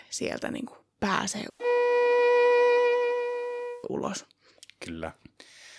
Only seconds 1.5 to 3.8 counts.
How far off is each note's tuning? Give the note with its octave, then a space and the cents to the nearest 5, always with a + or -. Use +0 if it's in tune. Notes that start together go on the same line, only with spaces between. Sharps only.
B4 -30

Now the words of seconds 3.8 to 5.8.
ulos. Kyllä.